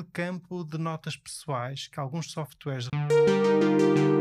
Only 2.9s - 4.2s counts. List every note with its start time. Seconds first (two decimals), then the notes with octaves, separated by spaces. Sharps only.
2.93 D3
3.10 A#4
3.27 G3 G4
3.44 D#4
3.61 G3 F4
3.79 G4
3.96 D3 G4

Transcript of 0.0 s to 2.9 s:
campo de notas pessoais que alguns softwares de